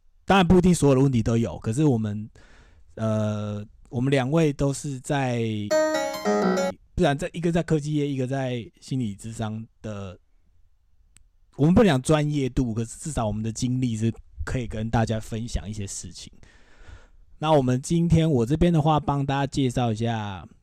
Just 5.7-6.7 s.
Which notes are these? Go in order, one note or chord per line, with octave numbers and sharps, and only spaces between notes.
D#4
C#4
C6
G#2
B1
C#4